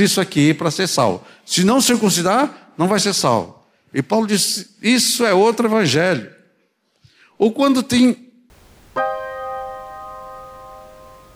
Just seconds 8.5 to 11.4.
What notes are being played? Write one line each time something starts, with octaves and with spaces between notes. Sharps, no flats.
C5 D#5 G5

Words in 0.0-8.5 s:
isso aqui para ser salvo. Se não circuncidar, não vai ser salvo. E Paulo diz: isso é outro evangelho. Ou quando tem